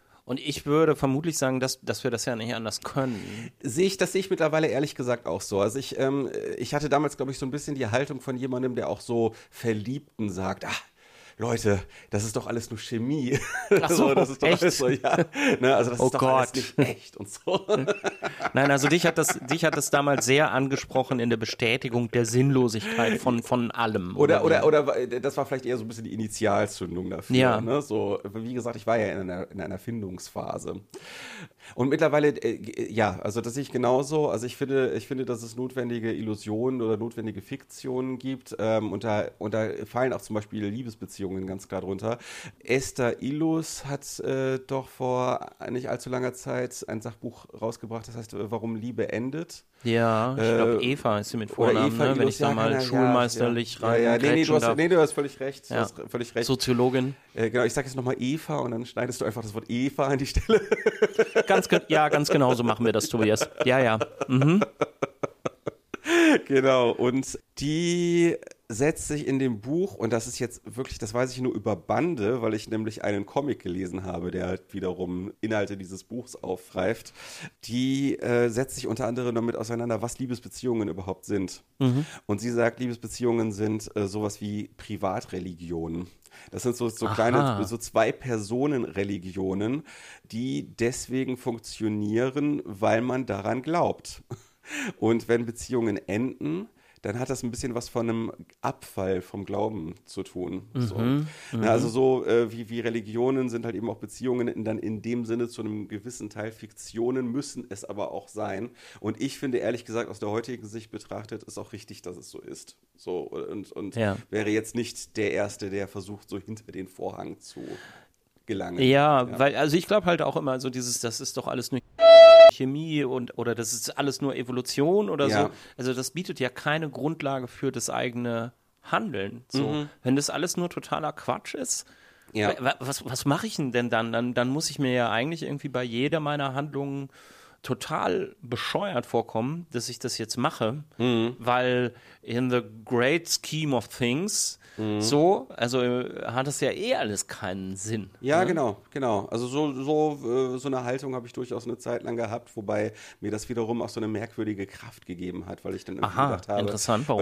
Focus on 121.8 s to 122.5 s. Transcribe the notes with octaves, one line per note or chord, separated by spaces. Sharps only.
E5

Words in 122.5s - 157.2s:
Chemie und oder das ist alles nur Evolution oder Ja. so. Also das bietet ja keine Grundlage für das eigene Handeln. So, wenn das alles nur totaler Quatsch ist, Ja. wa- was, was mache ich denn denn dann? dann? Dann muss ich mir ja eigentlich irgendwie bei jeder meiner Handlungen total bescheuert vorkommen, dass ich das jetzt mache, mhm. weil in the great scheme of things mhm. so, also äh, hat es ja eh alles keinen Sinn. Ja, ne? genau, genau. Also so so äh, so eine Haltung habe ich durchaus eine Zeit lang gehabt, wobei mir das wiederum auch so eine merkwürdige Kraft gegeben hat, weil ich dann irgendwie Aha, gedacht habe, interessant, warum?